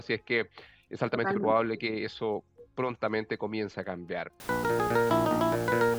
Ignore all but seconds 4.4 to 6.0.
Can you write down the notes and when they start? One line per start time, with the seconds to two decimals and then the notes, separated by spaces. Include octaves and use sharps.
4.49 A#1 B4
4.65 A#2 A#4
4.80 G#4
4.90 A#2 A#4
5.11 A#1 E4
5.26 D#4
5.31 A#1
5.41 E4
5.52 A#2
5.68 A#2 B4
5.81 A#4